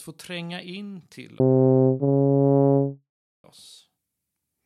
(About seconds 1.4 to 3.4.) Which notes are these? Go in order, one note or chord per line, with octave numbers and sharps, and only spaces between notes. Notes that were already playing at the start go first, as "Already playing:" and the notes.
Already playing: C3
C#3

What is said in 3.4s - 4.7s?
oss.